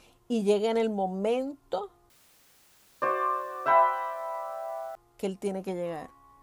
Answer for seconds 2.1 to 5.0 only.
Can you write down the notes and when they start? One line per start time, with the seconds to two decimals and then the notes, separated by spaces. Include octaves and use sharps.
3.02 F#4 C5 D5
3.66 E5 F#5 G5 B5